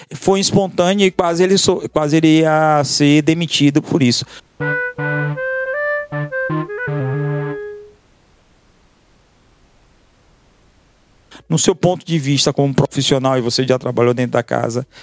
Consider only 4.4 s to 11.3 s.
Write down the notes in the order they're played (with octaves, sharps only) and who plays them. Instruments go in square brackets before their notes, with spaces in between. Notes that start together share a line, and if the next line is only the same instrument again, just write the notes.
[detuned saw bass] D3 [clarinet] B4
[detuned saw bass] D3 [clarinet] B4
[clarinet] C5
C5
D5
[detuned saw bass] D3 [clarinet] D5
[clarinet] C5
[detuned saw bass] D#3 [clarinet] F4
[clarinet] G#4
B4
[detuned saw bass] D3 [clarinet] G#4
[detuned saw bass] C3
D3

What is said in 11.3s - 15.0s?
No seu ponto de vista como profissional, e você já trabalhou dentro da casa,